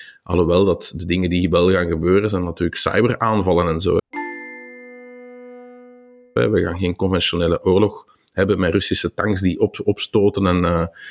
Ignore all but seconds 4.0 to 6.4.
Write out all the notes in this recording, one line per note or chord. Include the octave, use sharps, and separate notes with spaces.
B3 D4 F4 A5 A6 C7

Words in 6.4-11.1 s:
Hè. We gaan geen conventionele oorlog hebben met Russische tanks die op, opstoten en uh,